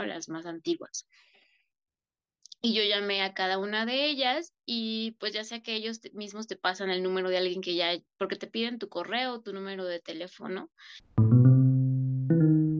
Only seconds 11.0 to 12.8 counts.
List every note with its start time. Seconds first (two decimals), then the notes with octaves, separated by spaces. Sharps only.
11.18 A2
11.32 B2
11.45 C3
12.30 E3
12.40 D#3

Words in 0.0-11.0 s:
Las más antiguas. y yo llamé a cada una de ellas y pues ya sea que ellos mismos te pasan el número de alguien que ya, porque te piden tu correo, tu número de teléfono